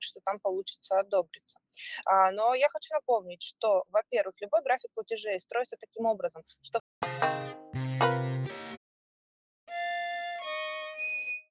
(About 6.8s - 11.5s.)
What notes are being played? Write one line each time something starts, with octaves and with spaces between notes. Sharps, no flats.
F3 G#4 F5
D#3 C4
C3
F4 A#4 B4
G4 C#5
F5 A6
D#5 C#6
D#7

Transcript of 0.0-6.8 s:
что там получится одобриться. А, но я хочу напомнить, что, во-первых, любой график платежей строится таким образом, что